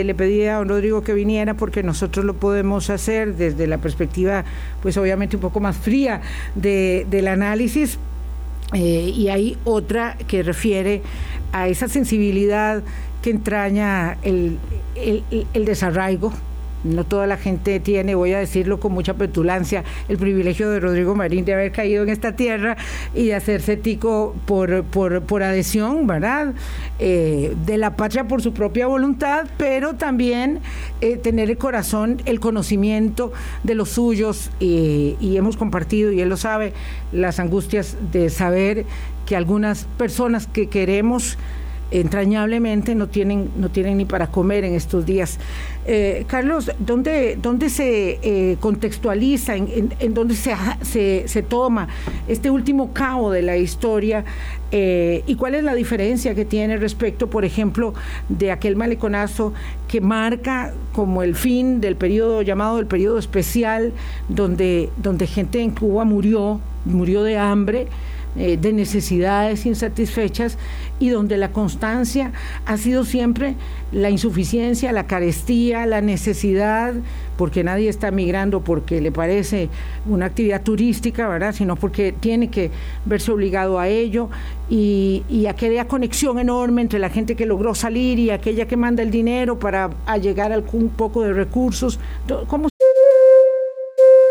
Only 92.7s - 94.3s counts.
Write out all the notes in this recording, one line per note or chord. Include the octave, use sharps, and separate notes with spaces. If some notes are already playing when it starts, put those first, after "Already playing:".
C5
C5
C#5
C5
C5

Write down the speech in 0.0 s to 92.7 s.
le pedí a don Rodrigo que viniera porque nosotros lo podemos hacer desde la perspectiva, pues obviamente un poco más fría de, del análisis. Eh, y hay otra que refiere a esa sensibilidad que entraña el, el, desarraigo. No toda la gente tiene, voy a decirlo con mucha petulancia, el privilegio de Rodrigo Marín de haber caído en esta tierra y de hacerse tico por, por, adhesión, ¿verdad? Eh, de la patria por su propia voluntad, pero también eh, tener el corazón, el conocimiento de los suyos y hemos compartido, y él lo sabe, las angustias de saber que algunas personas que queremos entrañablemente no tienen, no tienen ni para comer en estos días. Eh, Carlos, ¿dónde, dónde se eh, contextualiza, en, dónde se, se, se, toma este último cabo de la historia eh, y cuál es la diferencia que tiene respecto, por ejemplo, de aquel maleconazo que marca como el fin del periodo llamado el periodo especial, donde, donde gente en Cuba murió, murió de hambre? De necesidades insatisfechas y donde la constancia ha sido siempre la insuficiencia, la carestía, la necesidad, porque nadie está migrando porque le parece una actividad turística, ¿verdad? Sino porque tiene que verse obligado a ello y, y aquella conexión enorme entre la gente que logró salir y aquella que manda el dinero para llegar a algún poco de recursos. ¿Cómo